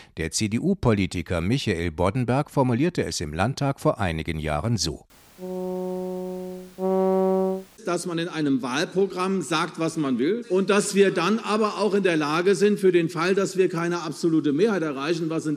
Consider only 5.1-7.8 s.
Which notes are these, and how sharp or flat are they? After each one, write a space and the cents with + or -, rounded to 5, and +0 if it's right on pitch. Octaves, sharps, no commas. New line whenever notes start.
F#3 -15
F#3 +40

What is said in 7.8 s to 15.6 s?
Dass man in einem Wahlprogramm sagt, was man will und dass wir dann aber auch in der Lage sind, für den Fall, dass wir keine absolute Mehrheit erreichen, was in